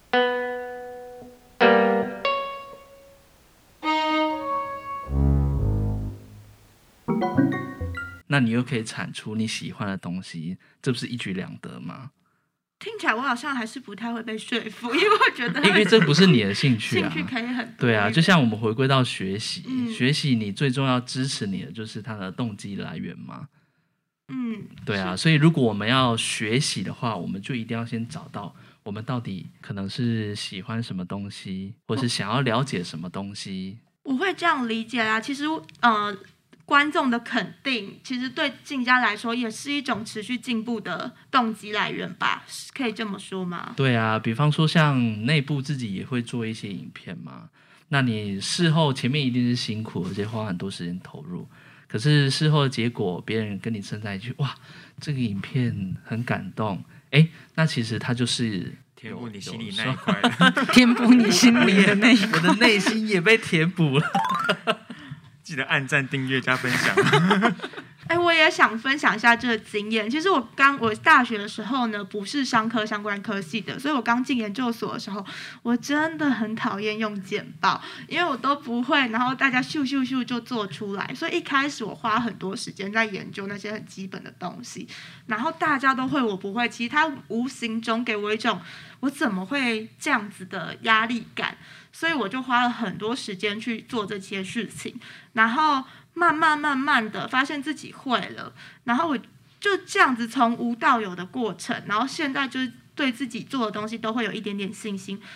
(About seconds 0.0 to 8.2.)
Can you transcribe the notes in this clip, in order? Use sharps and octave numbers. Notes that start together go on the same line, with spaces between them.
B3
G3 A#3 B3
C#5
D#4
C#5
C#2
G#1
E3 G3 A3 A#3 G4
F4 C#5 F#5 B5
A2 C#3 G3 C4 C#4 E4
F#4 C#6 A#6
F2
F6 B6